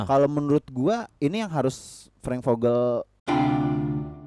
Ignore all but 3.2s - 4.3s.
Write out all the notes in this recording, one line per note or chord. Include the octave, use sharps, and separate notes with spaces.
D2 C3 D4 F4 G5 B5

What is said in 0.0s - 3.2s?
Kalau menurut gua ini yang harus Frank Vogel